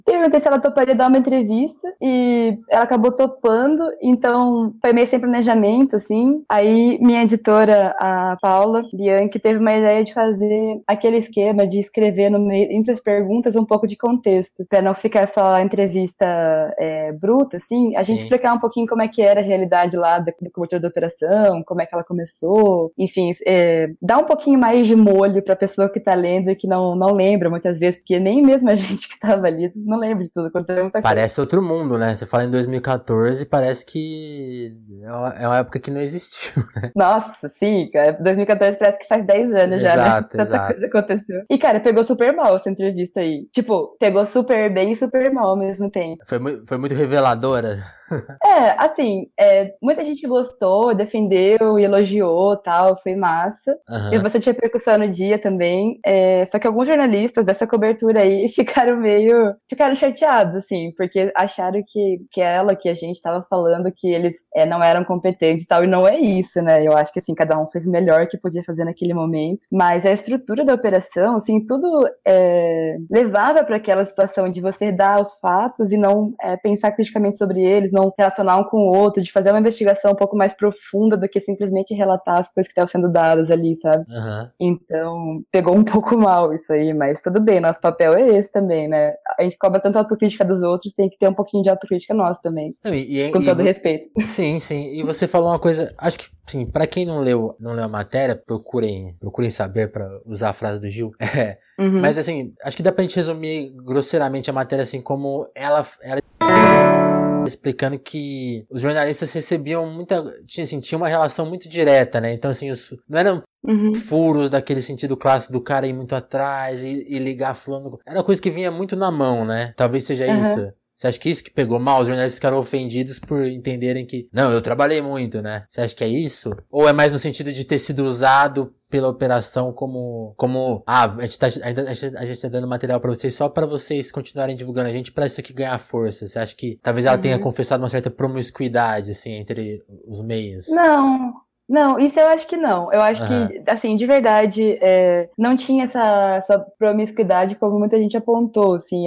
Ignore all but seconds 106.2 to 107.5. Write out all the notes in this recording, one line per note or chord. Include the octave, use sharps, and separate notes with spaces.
E4
F#3
A3
D3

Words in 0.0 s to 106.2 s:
Perguntei se ela toparia dar uma entrevista e ela acabou topando, então foi meio sem planejamento, assim. Aí minha editora, a Paula Bianchi, teve uma ideia de fazer aquele esquema de escrever no meio, entre as perguntas um pouco de contexto, para não ficar só a entrevista é, bruta, assim, a Sim. gente explicar um pouquinho como é que era a realidade lá da, da cobertura da operação, como é que ela começou, enfim, é, dá um pouquinho mais de molho para a pessoa que tá lendo e que não, não lembra muitas vezes, porque nem mesmo a gente que tava ali não lembra de tudo, aconteceu muita Parece outro mundo, né? Você fala em 2014, parece que é uma época que não existiu, né? Nossa, sim, cara. 2014 parece que faz 10 anos já, né? Tanta exato. coisa aconteceu. E, cara, pegou super mal essa entrevista aí. Tipo, pegou super bem e super mal ao mesmo tempo. Foi, foi muito reveladora. é, assim, é, muita gente gostou, defendeu e elogiou tal, foi massa. Uhum. Teve bastante repercussão no dia também. É, só que alguns jornalistas dessa cobertura aí ficaram meio. ficaram chateados, assim, porque acharam que, que ela, que a gente tava falando que eles é, não eram competentes e tal, e não é isso, né? Eu acho que assim, cada um fez o melhor que podia fazer naquele momento. Mas a estrutura da operação, assim, tudo é, levava para aquela situação de você dar os fatos e não é, pensar criticamente sobre eles, não relacionar um com o outro, de fazer uma investigação um pouco mais profunda do que simplesmente relatar as coisas que estavam sendo dadas ali, sabe? Uhum. Então, pegou um pouco mal isso aí, mas tudo bem, nosso papel é esse também, né? A gente cobra tanto a autocrítica dos outros, tem que ter um pouquinho de autocrítica nossa também. E, e, com todo e, respeito. Sim, sim. E você falou uma coisa, acho que Sim, para quem não leu, não leu a matéria, procurem, procurem saber para usar a frase do Gil. É. Uhum. Mas assim, acho que dá pra gente resumir grosseiramente a matéria assim como ela ela